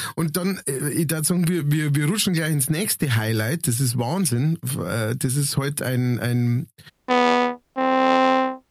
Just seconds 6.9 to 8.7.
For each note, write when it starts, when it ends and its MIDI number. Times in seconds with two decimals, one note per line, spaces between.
7.09 7.51 59
7.78 8.54 60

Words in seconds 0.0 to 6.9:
Und dann, äh, ich würde sagen, wir, wir, wir rutschen gleich ins nächste Highlight. Das ist Wahnsinn. Äh, Das ist heute ein, ein